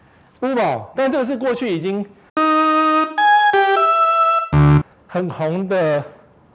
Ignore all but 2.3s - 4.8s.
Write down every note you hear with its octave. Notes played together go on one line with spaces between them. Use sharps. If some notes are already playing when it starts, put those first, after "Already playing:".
D#4
G#5
G4
E5
D2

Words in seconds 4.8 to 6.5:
很红的